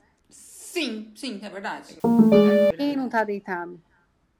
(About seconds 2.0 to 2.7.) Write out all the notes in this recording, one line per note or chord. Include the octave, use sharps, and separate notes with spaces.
A#3
A3
G#3 D5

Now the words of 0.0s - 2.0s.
Sim, sim, é verdade.